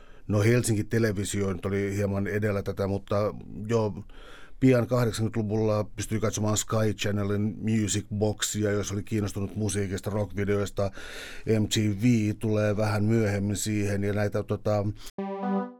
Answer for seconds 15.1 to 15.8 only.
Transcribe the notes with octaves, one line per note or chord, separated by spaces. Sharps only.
G3
B3